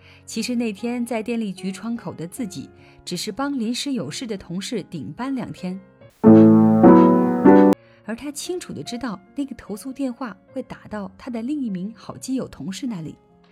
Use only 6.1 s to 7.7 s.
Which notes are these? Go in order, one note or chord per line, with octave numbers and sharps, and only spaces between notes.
A2 E3 A3
F#3 B3 E4
G3 D4 F#4 B4